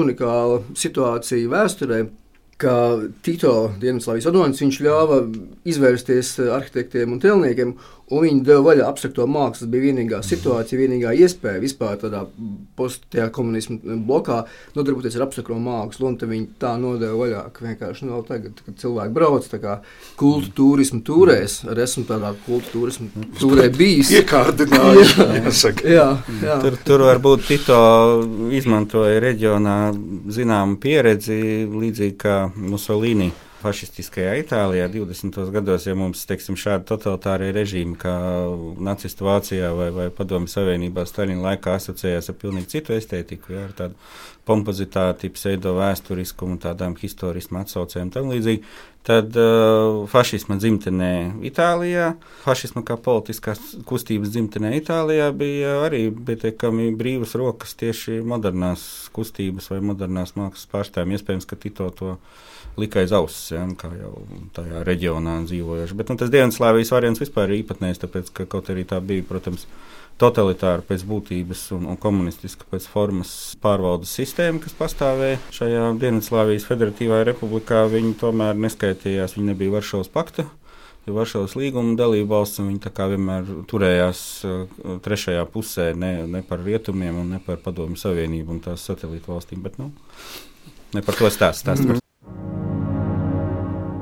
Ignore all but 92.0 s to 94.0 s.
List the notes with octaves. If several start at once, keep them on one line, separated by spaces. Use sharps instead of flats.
G#1 F#2 D#3 F#3 C#4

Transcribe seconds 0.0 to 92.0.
unikāla situācija vēsturē, ka Tito Dienvidslāvijas viņš ļāva izvērsties arhitektiem un telniekiem, Un viņi deva vaļā abstrakto mākslu. Tas bija vienīgā situācija, vienīgā iespēja vispār tādā postajā komunismu blokā nodarboties ar abstrakto mākslu. Un viņi tā nodeva vaļā, ka vienkārši nu, tagad, kad cilvēki brauc kultu turismu tūrēs, arī esmu tādā kultu turismu tūrē bijis. Iekārdinājuši, jāsaka. Jā, jā. Tur, tur varbūt Tito izmantoja reģionā zināmu pieredzi, līdzīgi kā Musolīni fašistiskajā Itālijā 20. gados, ja mums teiksim, šādi totalitārie režīmi kā nacistu Vācijā vai, vai Padomju Savienībā Staļina laikā asociējās ar pilnīgi citu estētiku, ja, ar tādu kompozitāti, pseido vēsturiskumu, tādām historismu atsaucēm un tam līdzīgi, tad uh, fašisma dzimtenē Itālijā, fašisma kā politiskās kustības dzimtenē Itālijā bija arī pietiekami brīvas rokas tieši modernās kustības vai modernās mākslas pārstāvjiem. Iespējams, ka Tito to lika aiz auss, ja, kā jau tajā reģionā dzīvojuši. Bet nu, tas Dienvidslāvijas variants vispār ir īpatnējs, tāpēc, ka kaut arī tā bija, protams, totalitāra pēc būtības un, un komunistiska pēc formas pārvaldes sistēma, kas pastāvēja šajā Dienvidslāvijas Federatīvajā republikā. Viņi tomēr neskaitījās, viņi nebija Varšavas pakta. Jo Varšavas līguma dalība valsts, viņi vienmēr turējās uh, trešajā pusē, ne, ne par rietumiem, ne par padomju savienību un tās satelītu valstīm. Bet, nu, Ne par to stāstu, stāstu par